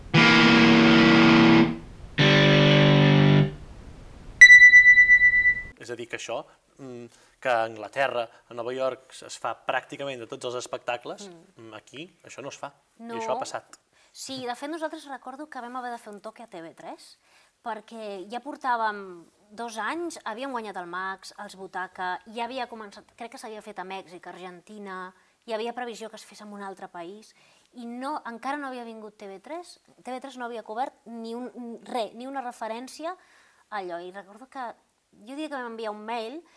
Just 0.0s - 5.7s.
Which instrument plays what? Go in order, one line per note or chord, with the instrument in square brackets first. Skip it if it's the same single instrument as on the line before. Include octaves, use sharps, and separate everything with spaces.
[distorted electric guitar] E3 A#3
[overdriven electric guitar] D3 G3
[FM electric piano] B6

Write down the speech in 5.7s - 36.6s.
És a dir, que això, mm, que a Anglaterra, a Nova York, es fa pràcticament de tots els espectacles, mm. aquí això no es fa, No. i això ha passat. Sí, de fet nosaltres recordo que vam haver de fer un toque a TV3 perquè ja portàvem dos anys, havíem guanyat el Max, els Butaca, ja havia començat, crec que s'havia fet a Mèxic, Argentina, hi havia previsió que es fes en un altre país, i no, encara no havia vingut TV3, TV3 no havia cobert ni, un, res, ni una referència a allò, i recordo que jo diria que vam enviar un mail